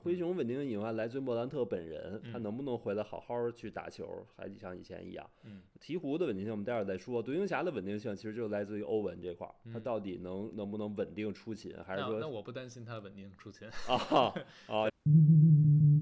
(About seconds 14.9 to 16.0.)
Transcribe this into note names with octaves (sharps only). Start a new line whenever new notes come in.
D3
E3
D3
E3
D3
E3
D3
D3
D3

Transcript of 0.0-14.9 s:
灰熊稳定的隐患来自于莫兰特本人，他嗯能不能回来好好去打球，还像以前一样。嗯，鹈鹕的稳定性我们待会儿再说，独行侠的稳定性其实就来自于欧文这块儿，他嗯到底能能不能稳定出勤，还是说那那我不担心他稳定出勤，啊啊？